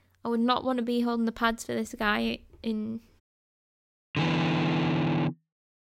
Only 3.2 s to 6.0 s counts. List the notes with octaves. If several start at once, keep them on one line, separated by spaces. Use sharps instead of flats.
D3 E3 B3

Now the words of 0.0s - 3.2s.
I would not want to be holding the pads for this guy in